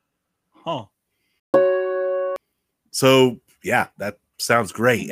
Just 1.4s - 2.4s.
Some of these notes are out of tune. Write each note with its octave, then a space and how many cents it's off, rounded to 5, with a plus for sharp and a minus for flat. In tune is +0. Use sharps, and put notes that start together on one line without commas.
F#4 +15 C#5 +0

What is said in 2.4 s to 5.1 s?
So, yeah, that sounds great.